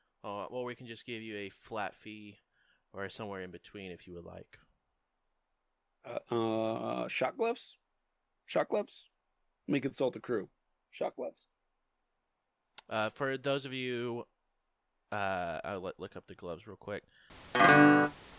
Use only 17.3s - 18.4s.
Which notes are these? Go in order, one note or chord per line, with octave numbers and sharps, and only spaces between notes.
G2 B2 D3 F3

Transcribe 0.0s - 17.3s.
uh, or we can just give you a flat fee, or somewhere in between if you would like. Uh, uh, shot gloves, shock gloves. Let me consult the crew. Shock gloves. Uh, for those of you, uh, I'll let, look up the gloves real quick.